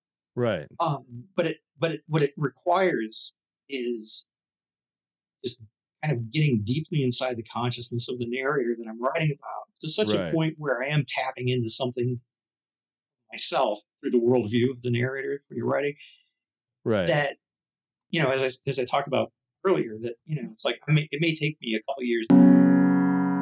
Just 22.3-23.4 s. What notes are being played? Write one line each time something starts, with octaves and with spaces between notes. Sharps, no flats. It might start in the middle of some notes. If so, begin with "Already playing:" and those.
Already playing: C#3 F#3 B3